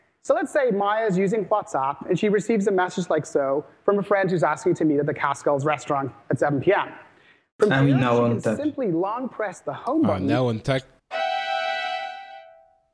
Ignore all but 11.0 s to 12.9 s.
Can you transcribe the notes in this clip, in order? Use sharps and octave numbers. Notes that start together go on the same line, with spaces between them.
E5 F#5 G5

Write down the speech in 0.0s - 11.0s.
so let's say Maya is using WhatsApp and she receives a message like so from a friend who's asking to meet at the Cascals restaurant at 7 p.m. From Ah oui, there, now she on can tap. simply long press the home Ah, button. Now on Tap,